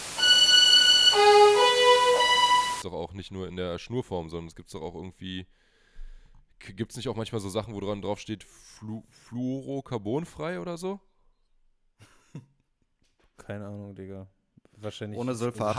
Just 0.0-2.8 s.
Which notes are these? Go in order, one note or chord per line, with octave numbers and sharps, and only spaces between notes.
F#6
G#4
B4
B5